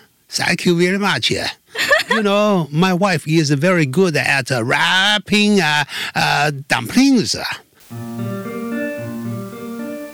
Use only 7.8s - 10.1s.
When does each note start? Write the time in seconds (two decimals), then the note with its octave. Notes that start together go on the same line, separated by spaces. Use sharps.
7.91 A#2
8.19 G3
8.45 A#3
8.72 D4
8.98 A#2
9.25 G3
9.52 A#3
9.79 D4